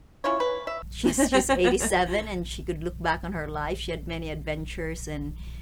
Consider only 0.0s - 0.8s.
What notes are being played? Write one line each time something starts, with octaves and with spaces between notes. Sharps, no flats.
C#4 E4 F4 C#5
B4
E5